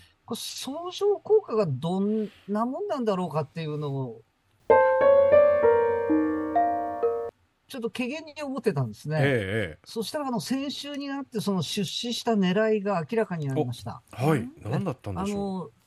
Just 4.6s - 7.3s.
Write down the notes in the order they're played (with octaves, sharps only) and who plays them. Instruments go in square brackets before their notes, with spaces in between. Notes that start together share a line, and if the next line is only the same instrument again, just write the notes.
[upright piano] C5 [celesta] A5
[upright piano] C#5
[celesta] C#5
[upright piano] D5
[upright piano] A#4 [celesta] B4
[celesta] D#4
F5
A#4